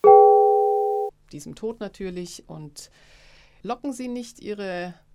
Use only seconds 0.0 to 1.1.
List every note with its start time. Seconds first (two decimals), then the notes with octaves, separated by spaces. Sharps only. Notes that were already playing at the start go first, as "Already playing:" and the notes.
0.04 G#4 B4 G5